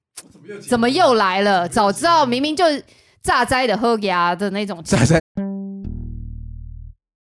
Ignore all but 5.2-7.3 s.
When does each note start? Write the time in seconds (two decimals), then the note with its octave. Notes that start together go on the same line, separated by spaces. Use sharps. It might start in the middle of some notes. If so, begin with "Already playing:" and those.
5.37 G3
5.84 D#1